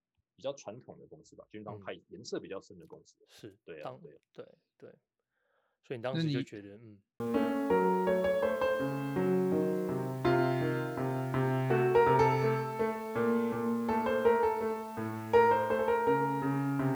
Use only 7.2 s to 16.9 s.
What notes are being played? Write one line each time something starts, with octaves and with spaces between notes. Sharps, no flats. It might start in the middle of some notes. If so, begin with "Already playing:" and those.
Already playing: A#2
A3 C#4
F#3 A#4
A3 C#5
C#5
A3 C5
C5
C#3
F#3
D#3
C3
C3 F4
D#3
C3
C3
A3 F#4
A#4
C3
A4
A3
A3
A#2
A#2
A3 A4
C5
A3 A#4
A4
A3
A2
A3 A#4
C5
A3 C5
A4
A#4
C#3 A#4
C#3
C3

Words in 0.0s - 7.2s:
比较传统的公司吧，军方派颜色比较深的公司。是对啊，对对对。所以你当时就觉得，嗯